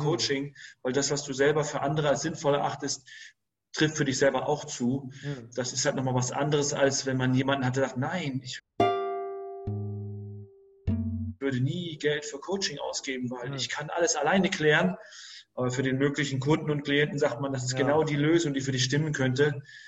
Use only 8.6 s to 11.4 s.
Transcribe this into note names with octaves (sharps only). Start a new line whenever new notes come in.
G4 F5
G#2
F#2 A3 A#3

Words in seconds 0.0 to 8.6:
Coaching, weil das, was du selber für andere als sinnvoll erachtest, trifft für dich selber auch zu. Mhm. Das ist halt nochmal was anderes, als wenn man jemanden hat, der sagt, nein, ich